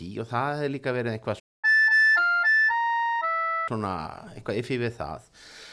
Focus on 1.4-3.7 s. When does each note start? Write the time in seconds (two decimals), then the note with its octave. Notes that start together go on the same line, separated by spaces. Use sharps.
1.64 A5
1.90 A5
2.17 F5
2.44 A5
2.70 A#5
3.23 E5